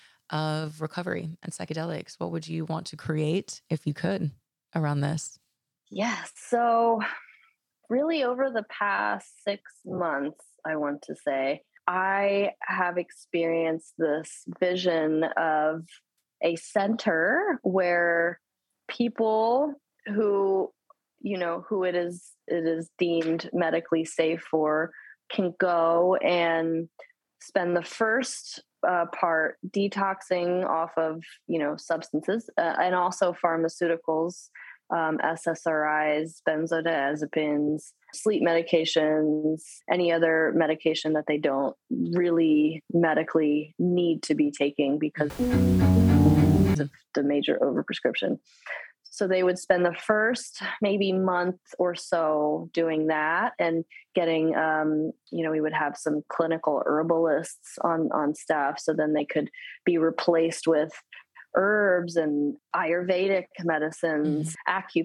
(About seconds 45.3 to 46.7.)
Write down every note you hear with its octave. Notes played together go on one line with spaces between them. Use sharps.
B3
F#2
F#3
F#2
A#3
D3
D#3
F#2
G3